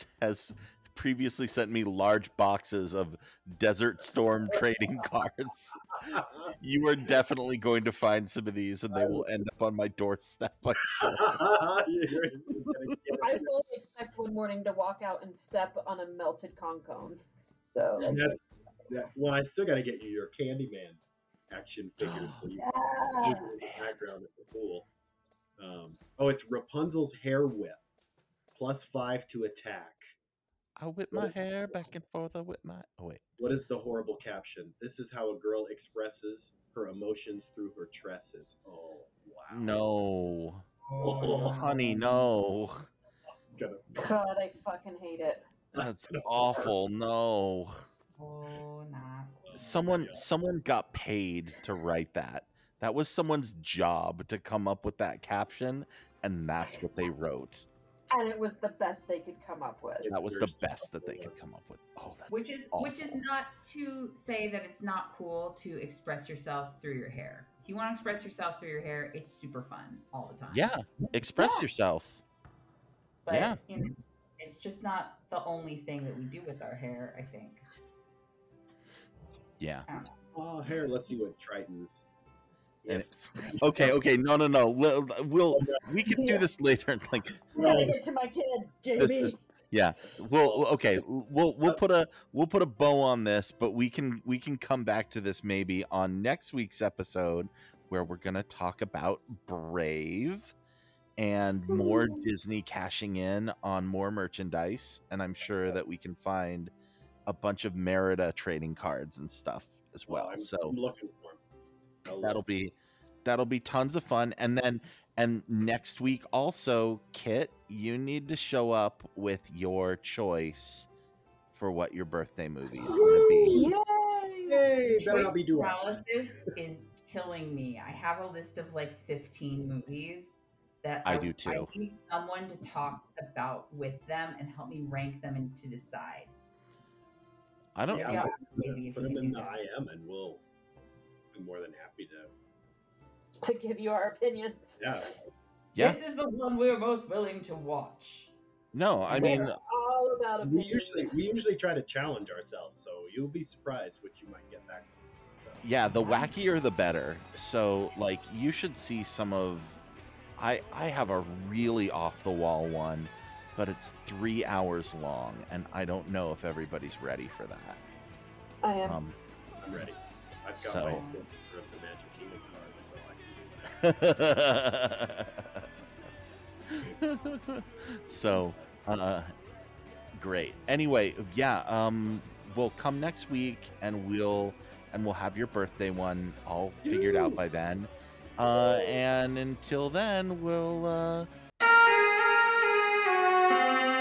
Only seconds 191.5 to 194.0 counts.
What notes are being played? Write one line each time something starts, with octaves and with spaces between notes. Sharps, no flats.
A#4
G#4
A#4
G#4
F#4
C4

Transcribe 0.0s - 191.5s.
has previously sent me large boxes of Desert Storm trading cards, you are definitely going to find some of these, and they will end up on my doorstep. I'm sure. I fully expect one morning to walk out and step on a melted con cone. So, like, That, that, well, I still got to get you your Candyman action figures. so you Yeah. can the background at the pool. Um, oh, it's Rapunzel's hair whip, plus five to attack. I whip my hair back and forth. I whip my. Oh wait. What is the horrible caption? This is how a girl expresses her emotions through her tresses. Oh, wow. No, Oh. honey, no. God, I fucking hate it. That's awful. No. Oh, not. Someone someone got paid to write that. That was someone's job to come up with that caption, and that's what they wrote. And it was the best they could come up with. That was the best that they could come up with. Oh, that's Which is which is not to say that it's not cool to express yourself through your hair. If you want to express yourself through your hair, it's super fun all the time. yeah. Express yourself. But yeah. you know, it's just not the only thing that we do with our hair, I think. Yeah. Oh, hair. let's see what Triton's. It's, okay, okay, no, no, no. We'll, we'll oh, we can do this later. Like I gotta get to my kid, Jamie. yeah. Well, okay, we'll we'll put a we'll put a bow on this, but we can we can come back to this maybe on next week's episode where we're gonna talk about Brave and more Disney cashing in on more merchandise, and I'm sure that we can find a bunch of Merida trading cards and stuff as well. Oh, I'm, so I'm looking for that'll be that'll be tons of fun and then and next week also kit you need to show up with your choice for what your birthday movie is going to be Yay! Hey, better Choice be doing paralysis is killing me. I have a list of like 15 movies that I do too. I need someone to talk about with them and help me rank them and to decide. i don't Yeah, Yeah, maybe if put you him could in do the that. IM, and we'll be more than happy to. To give you our opinions. Yeah, yeah This is the one we're most willing to watch. no i mean We're all about we usually we usually try to challenge ourselves, so you'll be surprised what you might get back. yeah the wackier the better so like you should see some of i i have a really off the wall one but it's three hours long and i don't know if everybody's ready for that I am. um I'm ready. I've got So- my filter of the Magic Kingdom card, so I can do that. so uh great. Anyway yeah um we'll come next week and we'll and we'll have your birthday one all figured out by then. Uh and until then we'll uh